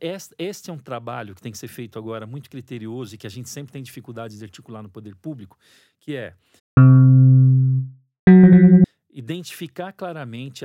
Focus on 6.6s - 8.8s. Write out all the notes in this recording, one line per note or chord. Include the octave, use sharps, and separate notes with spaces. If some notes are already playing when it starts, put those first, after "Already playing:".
C3
F#3
F3
F#3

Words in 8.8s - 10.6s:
identificar claramente